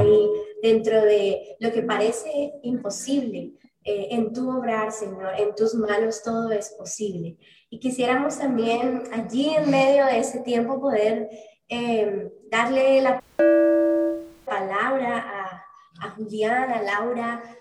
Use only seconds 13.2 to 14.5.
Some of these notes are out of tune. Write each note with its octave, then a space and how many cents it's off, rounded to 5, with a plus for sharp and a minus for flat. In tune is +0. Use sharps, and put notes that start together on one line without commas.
E4 +10 D5 +0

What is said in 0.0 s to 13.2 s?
hay dentro de lo que parece imposible, eh, en tu obrar, Señor, en tus manos todo es posible. Y quisiéramos también allí en medio de ese tiempo poder eh, darle la